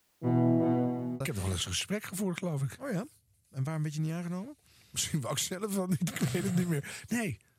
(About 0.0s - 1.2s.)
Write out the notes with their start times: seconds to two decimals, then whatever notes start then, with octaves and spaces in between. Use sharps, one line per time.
0.23 B2 E3
0.59 B2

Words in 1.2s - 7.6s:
Ik heb nog wel eens een gesprek gevoerd, geloof ik. Oh ja? En waarom werd je niet aangenomen? Misschien wou ik zelf wel niet. Ik weet het niet meer. Nee,